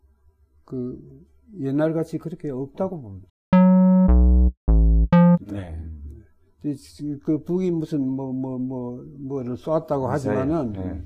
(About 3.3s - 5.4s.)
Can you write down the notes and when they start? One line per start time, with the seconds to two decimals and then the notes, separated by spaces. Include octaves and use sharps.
3.53 F#3
4.08 B1
4.68 A1
5.13 F3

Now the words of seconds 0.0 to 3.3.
그 옛날같이 그렇게 없다고 봅니다.